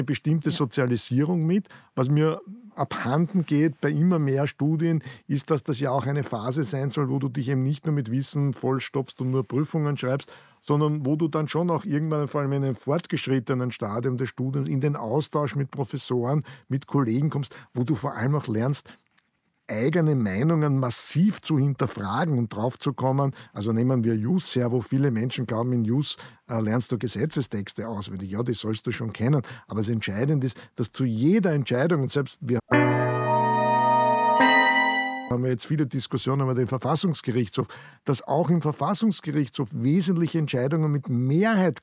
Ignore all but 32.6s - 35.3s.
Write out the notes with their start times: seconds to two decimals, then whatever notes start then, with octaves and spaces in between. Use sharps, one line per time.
32.71 B2 A3 B3 D4 D#5
33.26 A#5
34.40 C4 B5 B6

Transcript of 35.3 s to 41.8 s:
haben ja jetzt viele Diskussionen über den Verfassungsgerichtshof, dass auch im Verfassungsgerichtshof wesentliche Entscheidungen mit Mehrheit